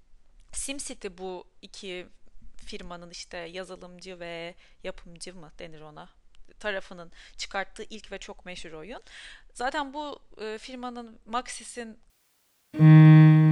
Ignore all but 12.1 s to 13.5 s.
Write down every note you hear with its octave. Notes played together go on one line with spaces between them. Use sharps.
D#3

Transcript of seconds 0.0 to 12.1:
SimCity bu iki firmanın işte yazılımcı ve yapımcı mı denir ona tarafının çıkarttığı ilk ve çok meşhur oyun. Zaten bu e, firmanın Maxis'in